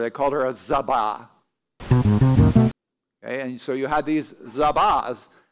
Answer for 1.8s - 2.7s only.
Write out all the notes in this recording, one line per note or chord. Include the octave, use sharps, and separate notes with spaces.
B2
G#2
C3
C#2 F#2 A#2 D#3
B2 A3